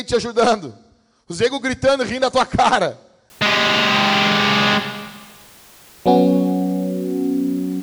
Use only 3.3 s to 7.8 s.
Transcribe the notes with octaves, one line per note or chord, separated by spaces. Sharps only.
G#3 G4
F#3 B3 C#4 F#4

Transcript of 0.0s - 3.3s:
te ajudando. Os egos gritando rindo da tua cara.